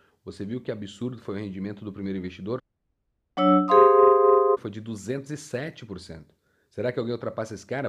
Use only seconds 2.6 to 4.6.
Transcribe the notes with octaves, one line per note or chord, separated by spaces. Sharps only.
F#3 D4 C#5 E6
G4 G#4 C5 F5 C6 D#6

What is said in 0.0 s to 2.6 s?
Você viu que absurdo foi o rendimento do primeiro investidor?